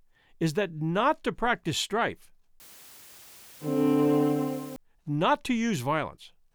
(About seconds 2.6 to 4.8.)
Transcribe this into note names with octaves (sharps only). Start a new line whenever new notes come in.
D3 C4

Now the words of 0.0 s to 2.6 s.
is that not to practice strife,